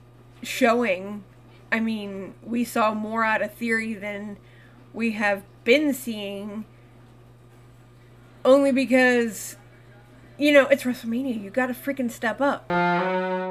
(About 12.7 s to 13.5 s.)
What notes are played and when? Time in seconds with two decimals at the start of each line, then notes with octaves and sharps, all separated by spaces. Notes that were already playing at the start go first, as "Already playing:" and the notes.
Already playing: F3
12.98 F#3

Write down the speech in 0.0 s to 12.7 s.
showing. I mean, we saw more out of Theory than we have been seeing. Only because, you know, it's WrestleMania. You gotta freaking step up.